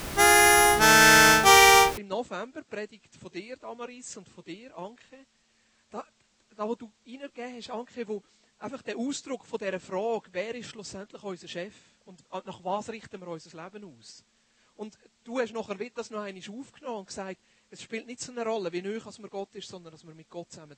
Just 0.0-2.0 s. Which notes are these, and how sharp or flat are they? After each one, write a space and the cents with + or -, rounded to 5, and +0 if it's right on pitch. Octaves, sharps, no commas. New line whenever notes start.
F4 +0 G#4 -5
D#3 +0 A3 +0
G4 +0 A#4 +0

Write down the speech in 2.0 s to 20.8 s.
im November predigt von dir, Damaris, und von dir, Anke. Da, da wo du reingegeben hast, Anke, wo einfach der Ausdruck von dieser Frage, wer ist schlussendlich unser Chef und nach was richten wir unser Leben aus? Und du hast nachher wieder das noch einmal aufgenommen und gesagt, es spielt nicht so eine Rolle, wie neu als man Gott ist, sondern dass wir mit Gott zusammen